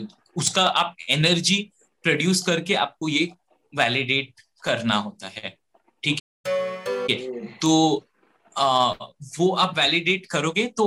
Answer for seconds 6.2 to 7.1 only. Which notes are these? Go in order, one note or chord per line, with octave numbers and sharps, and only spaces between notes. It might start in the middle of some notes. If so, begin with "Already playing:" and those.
F#3 A3
G3 B3